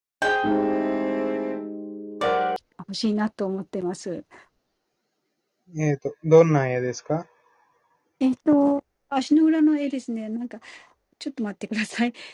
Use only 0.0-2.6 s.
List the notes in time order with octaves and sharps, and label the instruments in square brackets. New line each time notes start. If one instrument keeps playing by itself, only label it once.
[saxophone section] G#4 [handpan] C5 [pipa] G5
[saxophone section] E3 A3 C4 [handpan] G#3 D#4 G4
[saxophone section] F#3 G4 A#4 [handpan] C5 F#5 [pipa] D5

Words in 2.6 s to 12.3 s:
ほしいなと思ってます。えっ、と、どんな絵ですか？えっと、足の裏の絵ですね。なんか、ちょっと待ってください。